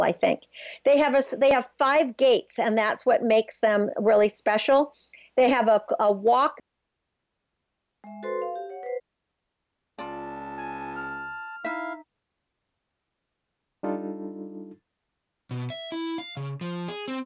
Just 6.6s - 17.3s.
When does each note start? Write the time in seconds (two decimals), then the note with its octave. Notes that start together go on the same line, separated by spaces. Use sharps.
8.04 G#3 E5
8.23 F#4 A4 B4 C5 C6
8.42 F5
8.56 G4
8.70 C#5 F#5
8.83 B4 C5
9.99 C#2 F4 D5 A5
10.56 G#5
10.95 F6
11.64 D#4 E4 E5 F5
13.83 G3 D4 D#4 F4 A4
15.51 B2
15.70 E5
15.92 E4
16.18 F5
16.37 C#3
16.61 F3
16.88 G#4
17.08 C4